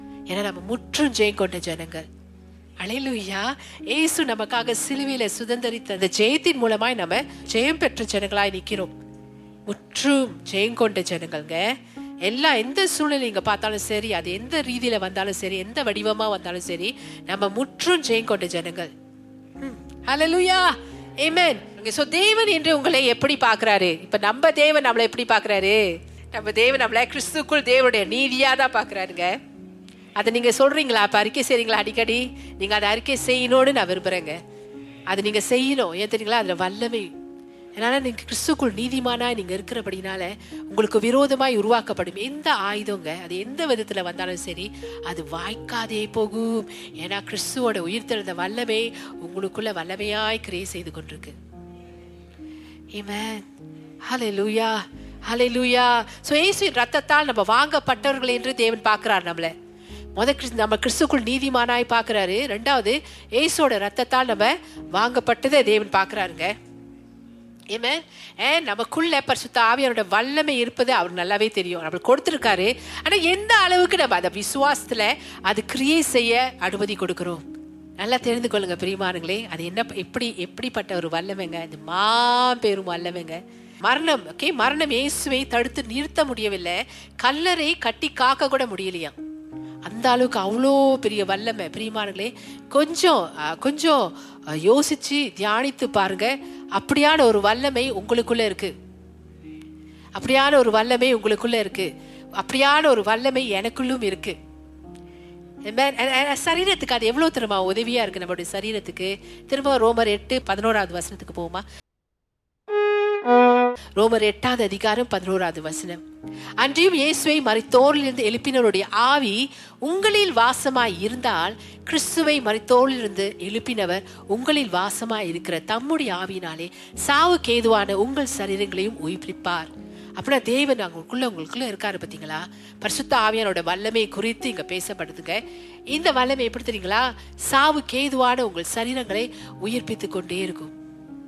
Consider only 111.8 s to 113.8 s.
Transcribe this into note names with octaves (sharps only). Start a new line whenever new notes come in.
G#4
B3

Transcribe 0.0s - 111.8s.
ஏன்னா நம்ம முற்றும் ஜெயம் கொண்ட ஜனங்கள். அலையிலுயா ஏசு நமக்காக சிலுவையில சுதந்திரித்த அந்த ஜெயத்தின் மூலமாய் நம்ம ஜெயம் பெற்ற ஜனங்களாய் நிற்கிறோம் முற்றும் ஜெயம் கொண்ட ஜனங்கள்ங்க. எல்லா எந்த சூழ்நிலை நீங்க பார்த்தாலும் சரி அது எந்த ரீதியில வந்தாலும் சரி எந்த வடிவமா வந்தாலும் சரி நம்ம முற்றும் ஜெயம் கொண்ட ஜனங்கள். ஹalleluya ஏமேன் சோ தேவன் என்று உங்களை எப்படி பாக்குறாரு இப்ப நம்ம தேவன் நம்மளை எப்படி பாக்குறாரு நம்ம தேவன் நம்மள கிறிஸ்துக்குள் தேவனுடைய நீதியா தான் பார்க்கறாருங்க. அதை நீங்க சொல்றீங்களா? அப்ப அறிக்கை செய்றீங்களா? அடிக்கடி நீங்க அதை அறிக்கை செய்யணும்னு நான் விரும்புறேங்க. அதை நீங்க செய்யணும். ஏன் தெரியுங்களா? அதுல வல்லமை. அதனால நீங்க கிறிஸ்துக்குள் நீதிமானா நீங்க இருக்கிறபடினால உங்களுக்கு விரோதமாய் உருவாக்கப்படும். எந்த ஆயுதங்க? அது எந்த விதத்துல வந்தாலும் சரி அது வாய்க்காதே போகும். ஏன்னா கிறிஸ்துவோட உயிர் திறந்த வல்லமை உங்களுக்குள்ள வல்லமையாய் கிரியை செய்து கொண்டிருக்கு. Amen. லூயா Hallelujah. லூயா சுயேசு ரத்தத்தால் நம்ம வாங்கப்பட்டவர்கள் என்று தேவன் பார்க்கிறார் நம்மளை. முத கிறிஸ்து நம்ம கிறிஸ்துக்குள் நீதிமானாய் பார்க்கறாரு. ரெண்டாவது ஏசோட ரத்தத்தால் நம்ம வாங்கப்பட்டதை தேவன் பார்க்குறாருங்க. ஏமே And நமக்குள்ள பரிசுத்த ஆவியாரோட வல்லமை இருப்பது அவர் நல்லாவே தெரியும். நம்மளுக்கு கொடுத்துருக்காரு. ஆனால் எந்த அளவுக்கு நம்ம அதை விசுவாசத்தில் அது கிரியை செய்ய அனுமதி கொடுக்குறோம்? நல்லா தெரிந்து கொள்ளுங்க பிரியமானுங்களே அது என்ன எப்படி எப்படிப்பட்ட ஒரு வல்லமைங்க? அது மாபெரும் வல்லமைங்க. மரணம் ஓகே மரணம் இயேசுவை தடுத்து நிறுத்த முடியவில்லை. கல்லறை கட்டி காக்க கூட முடியலையாம். அந்த அளவுக்கு அவ்வளோ பெரிய வல்லமை பிரியமானங்களே கொஞ்சம் கொஞ்சம் யோசிச்சு தியானித்து பாருங்க. அப்படியான ஒரு வல்லமை உங்களுக்குள்ள இருக்கு. அப்படியான ஒரு வல்லமை உங்களுக்குள்ள இருக்கு. அப்படியான ஒரு வல்லமை எனக்குள்ளும் இருக்குது சரீரத்துக்கு அது எவ்வளவு திரும்ப உதவியா இருக்கு நம்மளுடைய சரீரத்துக்கு. திரும்ப ரோமர் எட்டு பதினோராவது வசனத்துக்கு போவோமா?